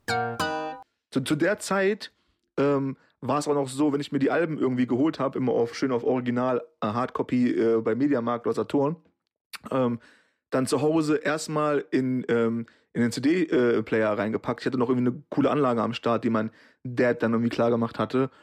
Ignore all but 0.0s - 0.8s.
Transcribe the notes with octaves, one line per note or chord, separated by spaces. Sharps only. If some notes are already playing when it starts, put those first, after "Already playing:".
A#2 A#3 F#5 F6 G6
D#3 C4 B5 D#6 F#6